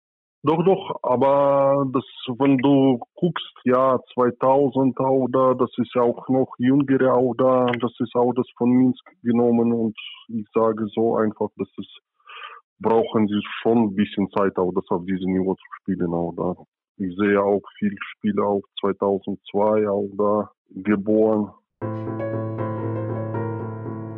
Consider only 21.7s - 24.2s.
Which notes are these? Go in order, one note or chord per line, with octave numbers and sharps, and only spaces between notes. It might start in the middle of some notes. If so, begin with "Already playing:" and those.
A2 C5
A2
C#5
A2
A2 C5
A#4
A2
C5
A2
C#5
A2 A#4
A2
A2